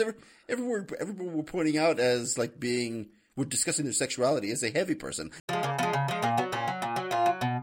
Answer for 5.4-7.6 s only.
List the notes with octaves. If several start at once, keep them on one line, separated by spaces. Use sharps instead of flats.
F3 G#3
C#3 A#3
F3 G#3 B3
C#3
F3 G#3
A#2 A#3
F#3 B3
A#2 C#4
F#3
A#2
F#3
A#2 F4
F#3
B2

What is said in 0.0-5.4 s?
every, everyone, everyone we're pointing out as like being, we're discussing their sexuality as a heavy person.